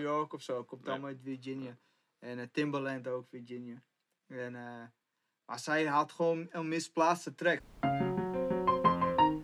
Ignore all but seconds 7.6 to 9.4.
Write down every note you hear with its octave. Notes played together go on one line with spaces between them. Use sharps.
C#3 F5
F#3
F#3
C4
F#3
C4 C6
F2 C6
C4 C6
D#3 A#5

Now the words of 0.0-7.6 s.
York of zo. Komt Nee. allemaal uit Virginia. En eh, Timbaland ook Virginia. En, eh, maar zij had gewoon een misplaatste track.